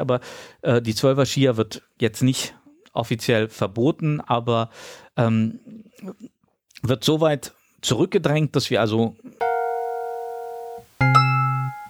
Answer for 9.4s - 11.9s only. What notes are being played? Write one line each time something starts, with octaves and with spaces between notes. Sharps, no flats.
A#4 F5 F#5
C3 G#5 F6 C7
E6